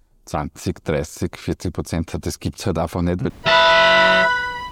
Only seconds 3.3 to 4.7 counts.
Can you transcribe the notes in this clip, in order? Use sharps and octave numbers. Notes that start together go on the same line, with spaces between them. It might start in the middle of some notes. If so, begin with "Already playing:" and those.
F#3 B4 E5 A5 B5